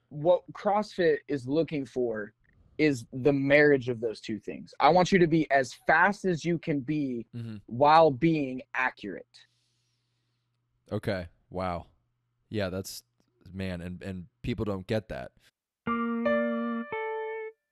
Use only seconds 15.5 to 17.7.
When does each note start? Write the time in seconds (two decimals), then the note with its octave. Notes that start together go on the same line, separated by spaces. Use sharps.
15.87 A#3 D6
16.25 D5
16.92 A4